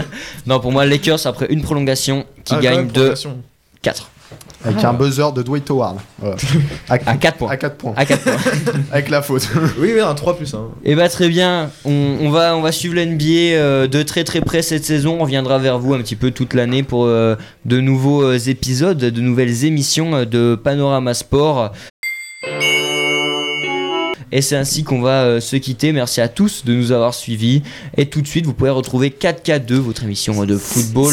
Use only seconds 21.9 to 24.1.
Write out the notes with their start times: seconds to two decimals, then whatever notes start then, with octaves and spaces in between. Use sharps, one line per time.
22.03 C7
22.43 D3 F#4 A4 C5
22.61 C#7 F7 F#7
23.63 C#4 F#4
23.90 E4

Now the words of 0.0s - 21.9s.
non, pour moi, Lakers après une prolongation qui Ah, gagne même, de prolongation. 4. Avec un buzzer de Dwight Howard. Voilà. À, À 4 points. à 4 points. À 4 points. Avec la faute. Oui, oui, un 3 plus 1. Et bah très bien, on, on va, on va suivre l'NBA euh, de très très près cette saison. On reviendra vers vous un petit peu toute l'année pour euh, de nouveaux euh, épisodes, de nouvelles émissions de Panorama Sport.